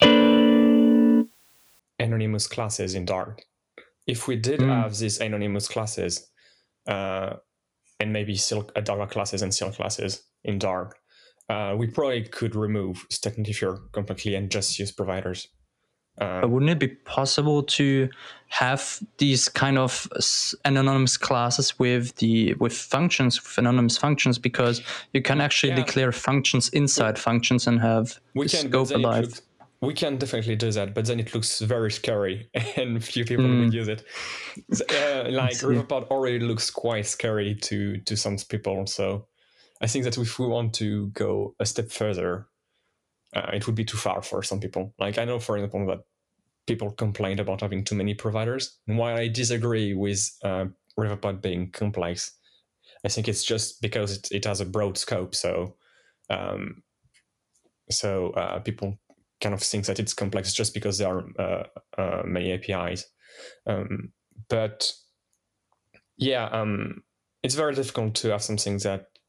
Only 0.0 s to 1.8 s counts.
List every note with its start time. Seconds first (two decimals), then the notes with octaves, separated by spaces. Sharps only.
0.02 A#3 D4 A4 B4 C5 D5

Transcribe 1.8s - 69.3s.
anonymous classes in Dart. If we did mm. have these anonymous classes, uh, and maybe sealed uh, classes and sealed classes in Dart, uh, we probably could remove state notifier completely and just use providers. Um, but wouldn't it be possible to have these kind of anonymous classes with the with functions, with anonymous functions, because you can actually yeah. declare functions inside functions and have we can, scope alive. We can definitely do that, but then it looks very scary, and few people mm. would use it. Uh, like Riverpod already looks quite scary to to some people, so I think that if we want to go a step further, uh, it would be too far for some people. Like I know, for example, that people complained about having too many providers. And while I disagree with uh, Riverpod being complex, I think it's just because it, it has a broad scope. So, um, so uh, people kind of thinks that it's complex just because there are uh, uh, many APIs. Um, but yeah, um, it's very difficult to have something that